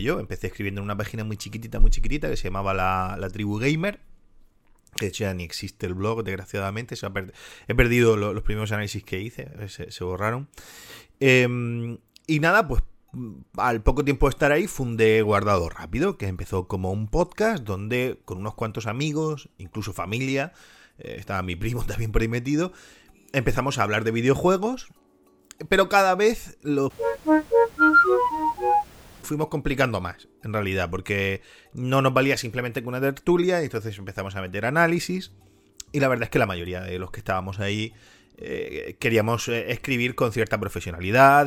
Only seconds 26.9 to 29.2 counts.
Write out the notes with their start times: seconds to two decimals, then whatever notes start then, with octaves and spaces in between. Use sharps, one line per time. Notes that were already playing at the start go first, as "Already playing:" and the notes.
26.99 A#4 C#5
27.26 D#4
27.51 A#4 C#5
27.78 D#4 F6
27.92 F6
28.04 F#4 B4 D#6
28.18 B5
28.31 D#4 A#5
28.57 F#4 B4 G#5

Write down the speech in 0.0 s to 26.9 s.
yo. Empecé escribiendo en una página muy chiquitita, muy chiquitita, que se llamaba La, la Tribu Gamer. Hecho, ya ni existe el blog, desgraciadamente. Se he perdido los primeros análisis que hice, se, borraron. Em, y nada, pues al poco tiempo de estar ahí fundé Guardado Rápido, que empezó como un podcast donde con unos cuantos amigos, incluso familia, eh, estaba mi primo también por ahí metido, empezamos a hablar de videojuegos, pero cada vez lo